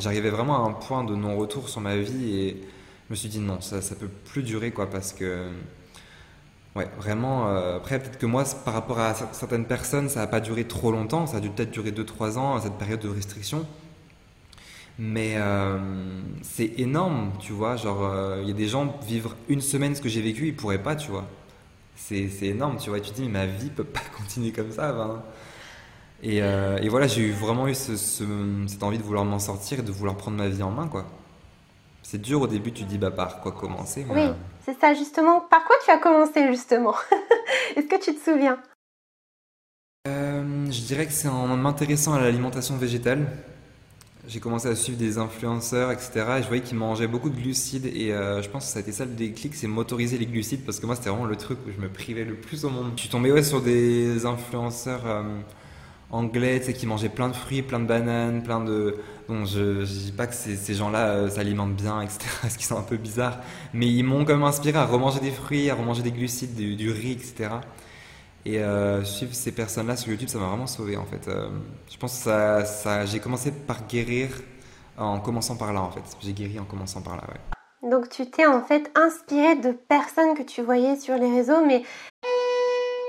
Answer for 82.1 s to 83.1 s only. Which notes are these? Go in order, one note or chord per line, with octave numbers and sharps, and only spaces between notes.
B4